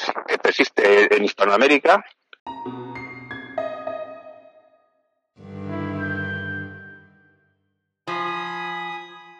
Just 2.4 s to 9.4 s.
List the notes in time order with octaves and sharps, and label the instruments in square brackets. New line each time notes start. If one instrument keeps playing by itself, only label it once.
[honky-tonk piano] A#5
B2
C7
G#6
D#5
D#5
[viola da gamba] G2 D3 D#3
[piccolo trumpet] E4
G6
[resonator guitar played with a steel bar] F3 [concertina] G#5 B5 D#6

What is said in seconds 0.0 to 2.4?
que persiste en Hispanoamérica,